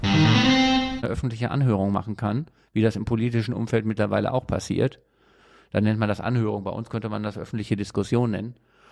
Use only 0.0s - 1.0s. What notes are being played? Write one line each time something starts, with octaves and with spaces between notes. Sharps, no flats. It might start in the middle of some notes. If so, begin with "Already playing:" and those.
G2
D#3
A2
B3
C4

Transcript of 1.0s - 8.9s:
eine öffentliche Anhörung machen kann, wie das im politischen Umfeld mittlerweile auch passiert. Dann nennt man das Anhörung, bei uns könnte man das öffentliche Diskussion nennen